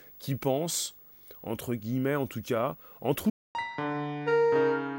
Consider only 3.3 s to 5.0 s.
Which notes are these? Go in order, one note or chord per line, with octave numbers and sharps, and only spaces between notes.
A#5 B6
D3
A#4
C#3 D#4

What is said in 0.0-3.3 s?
qui pensent entre guillemets en tout cas, en,